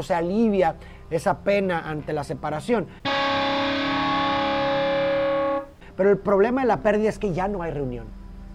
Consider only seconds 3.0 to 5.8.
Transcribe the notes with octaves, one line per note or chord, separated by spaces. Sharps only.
C#4 D#4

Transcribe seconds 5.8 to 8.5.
Pero el problema de la pérdida es que ya no hay reunión.